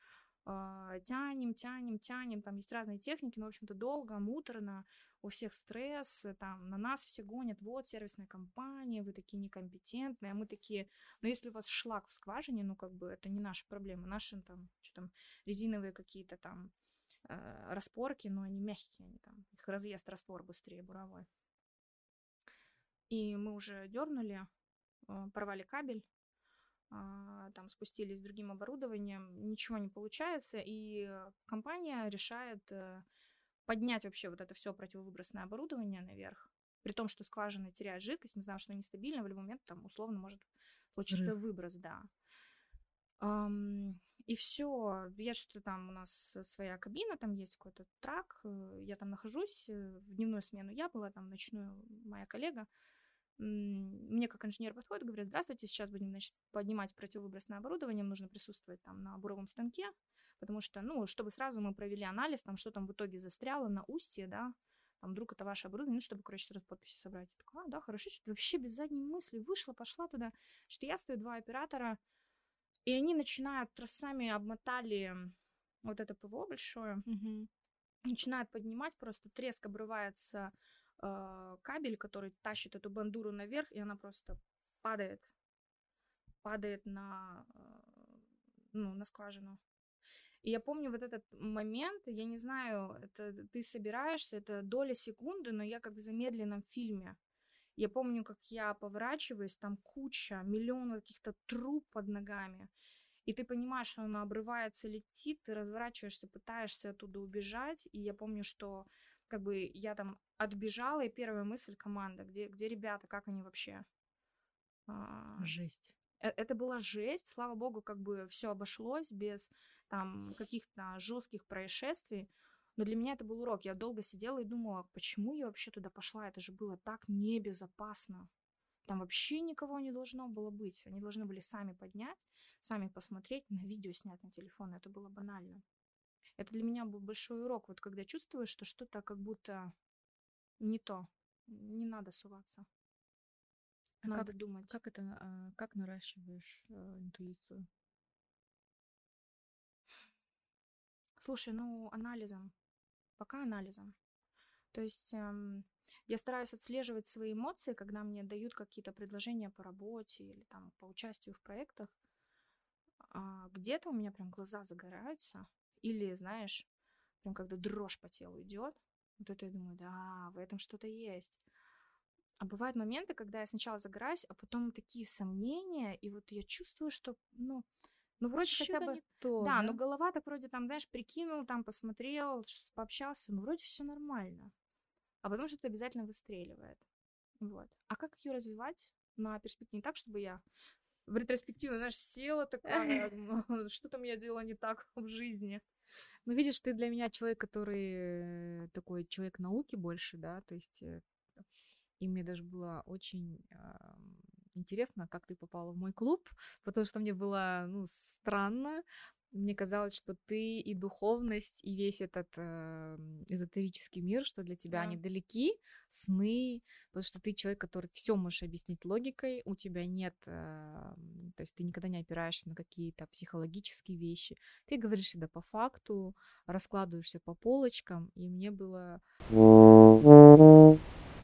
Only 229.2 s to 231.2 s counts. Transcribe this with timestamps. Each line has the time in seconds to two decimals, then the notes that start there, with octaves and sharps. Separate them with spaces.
229.32 A2
230.03 D3
230.37 D#3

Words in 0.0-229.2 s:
А, тянем, тянем, тянем, там есть разные техники, но, в общем-то, долго, муторно, у всех стресс, там, на нас все гонят, вот, сервисная компания, вы такие некомпетентные, а мы такие, ну, если у вас шлак в скважине, ну, как бы, это не наша проблема, наши, там, что там, резиновые какие-то там э, распорки, но они мягкие, они там, их разъест раствор быстрее буровой. И мы уже дернули, э, порвали кабель, а, там спустились с другим оборудованием, ничего не получается, и компания решает э, поднять вообще вот это все противовыбросное оборудование наверх, при том, что скважина теряет жидкость, мы знаем, что она нестабильна, в любой момент там условно может случиться Взрыв. выброс, да. И все, я что-то там у нас своя кабина, там есть какой-то трак, э, я там нахожусь, э, в дневную смену я была, там ночную моя коллега, мне как инженер подходит, говорят, здравствуйте, сейчас будем, значит, поднимать противовыбросное оборудование, нужно присутствовать там на буровом станке, потому что, ну, чтобы сразу мы провели анализ, там, что там в итоге застряло на устье, да, там, вдруг это ваше оборудование, ну, чтобы, короче, сразу подписи собрать. Я такая, а, да, хорошо, что вообще без задней мысли вышла, пошла туда, что я стою, два оператора, и они начинают тросами обмотали вот это ПВО большое, угу. начинают поднимать, просто треск обрывается э, кабель, который тащит эту бандуру наверх, и она просто падает, падает на, э, ну, на скважину. И я помню вот этот момент, я не знаю, это ты собираешься, это доля секунды, но я как в замедленном фильме. Я помню, как я поворачиваюсь, там куча, миллион каких-то труб под ногами. И ты понимаешь, что она обрывается, летит, ты разворачиваешься, пытаешься оттуда убежать. И я помню, что как бы я там отбежала, и первая мысль команда, где, где ребята, как они вообще? А, Жесть. Э, это была жесть, слава богу, как бы все обошлось без там каких-то жестких происшествий. Но для меня это был урок. Я долго сидела и думала, почему я вообще туда пошла? Это же было так небезопасно. Там вообще никого не должно было быть. Они должны были сами поднять, сами посмотреть, на видео снять на телефон. Это было банально. Это для меня был большой урок. Вот когда чувствуешь, что что-то как будто не то, не надо суваться. А надо как, думать. Как это, а, как наращиваешь а, интуицию? Слушай, ну анализом, пока анализом. То есть эм, я стараюсь отслеживать свои эмоции, когда мне дают какие-то предложения по работе или там по участию в проектах. А где-то у меня прям глаза загораются, или, знаешь, прям когда дрожь по телу идет, вот это я думаю, да, в этом что-то есть. А бывают моменты, когда я сначала загораюсь, а потом такие сомнения, и вот я чувствую, что, ну, ну вроде хотя бы... Не то, да, да, но голова так вроде там, знаешь, прикинул, там посмотрел, пообщался, ну вроде все нормально. А потом что-то обязательно выстреливает. Вот. А как ее развивать на перспективе? Не так, чтобы я в ретроспективу, знаешь, села такая, что там я делала не так в жизни. Ну, видишь, ты для меня человек, который такой человек науки больше, да, то есть э, и мне даже было очень э, интересно, как ты попала в мой клуб, потому что мне было, ну, странно, мне казалось, что ты и духовность, и весь этот э, эзотерический мир, что для тебя да. они далеки, сны, потому что ты человек, который все можешь объяснить логикой, у тебя нет, э, то есть ты никогда не опираешься на какие-то психологические вещи, ты говоришь всегда по факту, раскладываешься по полочкам, и мне было